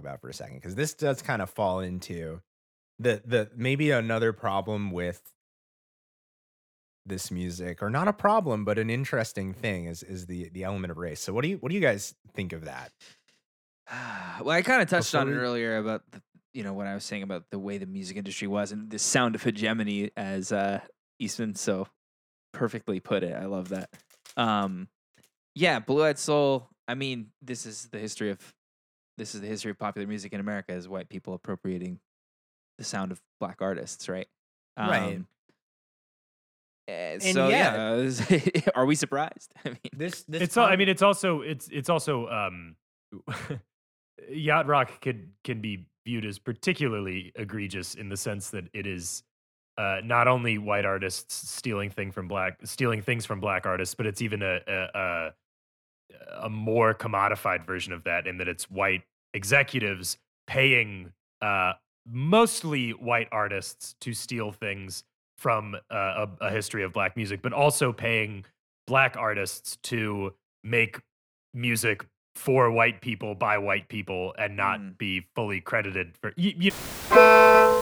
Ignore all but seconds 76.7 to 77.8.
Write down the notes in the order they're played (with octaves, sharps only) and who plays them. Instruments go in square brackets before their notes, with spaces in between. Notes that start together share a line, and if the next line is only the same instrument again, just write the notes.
[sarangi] A3 [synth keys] B4 C6